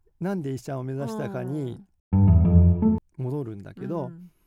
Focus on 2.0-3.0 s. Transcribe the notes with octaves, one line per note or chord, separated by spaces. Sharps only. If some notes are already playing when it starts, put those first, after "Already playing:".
G2
E2
F2
A3